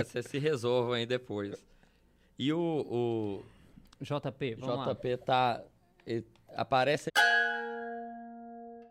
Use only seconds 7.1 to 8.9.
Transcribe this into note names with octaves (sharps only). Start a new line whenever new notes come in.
A#3 G#5 F#6 G6